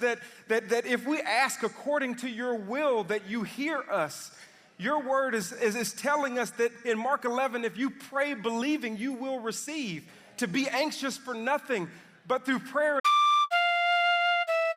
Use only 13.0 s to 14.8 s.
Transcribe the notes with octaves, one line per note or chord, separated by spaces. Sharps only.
D6
F5
E5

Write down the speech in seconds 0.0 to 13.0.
that, that, that if we ask according to your will, that you hear us. Your word is, is, is telling us that in Mark 11, if you pray believing, you will receive. To be anxious for nothing, but through prayer